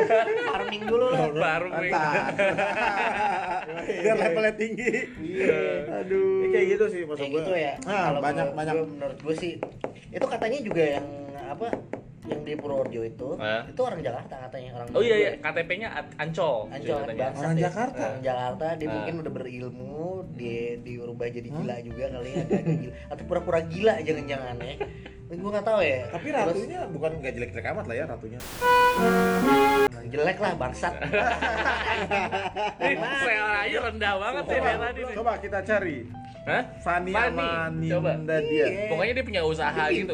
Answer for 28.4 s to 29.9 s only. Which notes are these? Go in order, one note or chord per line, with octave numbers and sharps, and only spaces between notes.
B4
F#3 A#3
C#4 G#4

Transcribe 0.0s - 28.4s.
farming dulu lah. Mantap. biar levelnya tinggi Iya. aduh Ini kayak gitu sih maksud kayak gue. gitu ya Nah, Kalau banyak gua- banyak. gua menurut gue sih itu katanya juga yang apa yang di Purworejo itu Hah? itu orang Jakarta katanya orang Oh iya iya. KTP-nya An- Ancol. Ancol katanya. Orang ya. Jakarta. orang Jakarta dia Ah. mungkin udah berilmu dia diubah jadi gila juga kali ya agak gila atau pura-pura gila jangan-jangan ya gue nggak tahu ya Tapi Terus, ratunya bukan nggak jelek-jelek amat lah ya ratunya.